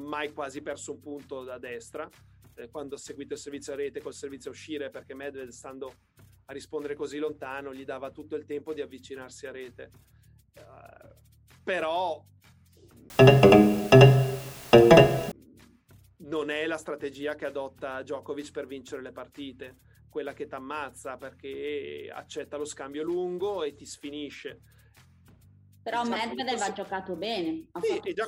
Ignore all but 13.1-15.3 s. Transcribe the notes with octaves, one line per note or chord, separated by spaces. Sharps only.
C3
C#3
G2
G#2
C3
C#3
A#2
E3
C#3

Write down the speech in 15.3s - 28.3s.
non è la strategia che adotta Djokovic per vincere le partite quella che ti ammazza perché accetta lo scambio lungo e ti sfinisce Però Già Medvedev questo- ha giocato bene. ha sì, e già